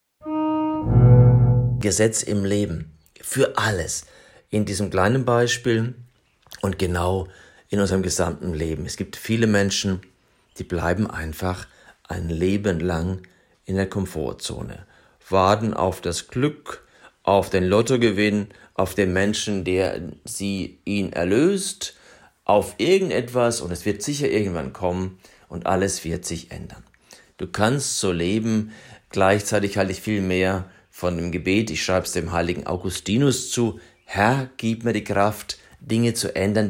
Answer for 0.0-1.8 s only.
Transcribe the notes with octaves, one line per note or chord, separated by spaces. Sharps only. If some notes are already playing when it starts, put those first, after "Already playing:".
D#4
A1 B2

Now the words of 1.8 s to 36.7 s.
Gesetz im Leben. Für alles. In diesem kleinen Beispiel und genau in unserem gesamten Leben. Es gibt viele Menschen, die bleiben einfach ein Leben lang in der Komfortzone, warten auf das Glück, auf den Lottogewinn, auf den Menschen, der sie ihn erlöst, auf irgendetwas und es wird sicher irgendwann kommen und alles wird sich ändern. Du kannst so leben, gleichzeitig halte ich viel mehr von dem Gebet, ich schreibe es dem heiligen Augustinus zu, Herr, gib mir die Kraft, Dinge zu ändern,